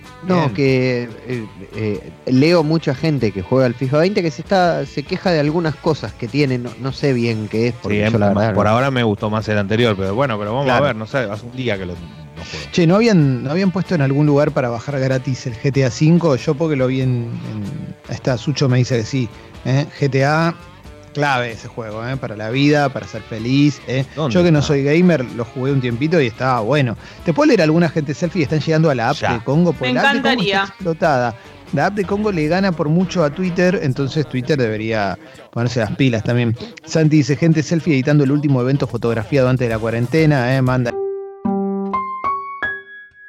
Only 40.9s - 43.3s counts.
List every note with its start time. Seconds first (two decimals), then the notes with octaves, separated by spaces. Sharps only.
40.91 G4
41.45 G3
41.93 C6
42.24 C#6
42.63 G#6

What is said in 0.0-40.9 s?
No, Bien. que eh, eh, leo mucha gente que juega al FIFA 20 que se está se queja de algunas cosas que tiene, no, no sé bien qué es, porque Sí, yo la verdad por no- ahora me gustó más el anterior, pero bueno, pero vamos Claro. a ver, no sé, hace un día que lo, no juego. Che, ¿no habían, ¿no habían puesto en algún lugar para bajar gratis el GTA V? Yo porque lo vi en... en esta Sucho me dice que sí. ¿eh? GTA, clave ese juego, ¿eh? para la vida, para ser feliz. ¿eh? ¿Dónde Yo que no soy gamer, lo jugué un tiempito y estaba bueno. ¿Te puedo leer alguna gente selfie que están llegando a la app Ya. de Congo? Porque Me la app de Congo encantaría. está explotada. La app de Congo le gana por mucho a Twitter, entonces Twitter debería ponerse las pilas también. Santi dice, gente selfie editando el último evento fotografiado antes de la cuarentena, eh, manda